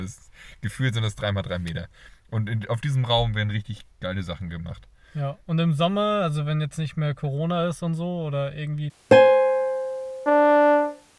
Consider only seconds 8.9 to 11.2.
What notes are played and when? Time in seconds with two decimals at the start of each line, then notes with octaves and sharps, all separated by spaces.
9.11 C5 G#5
10.27 D4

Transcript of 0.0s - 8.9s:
Das, gefühlt sind das 3x3 Meter. Und in, auf diesem Raum werden richtig geile Sachen gemacht. Ja, und im Sommer, also wenn jetzt nicht mehr Corona ist und so oder irgendwie